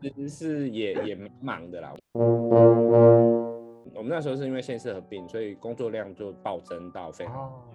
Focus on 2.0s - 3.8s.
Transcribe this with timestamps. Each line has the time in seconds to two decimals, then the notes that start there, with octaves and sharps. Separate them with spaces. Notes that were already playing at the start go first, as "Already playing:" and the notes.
2.15 A#2
2.51 A#2
2.88 A#2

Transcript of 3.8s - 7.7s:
我们那时候是因为县市合并，所以工作量就暴增到非常。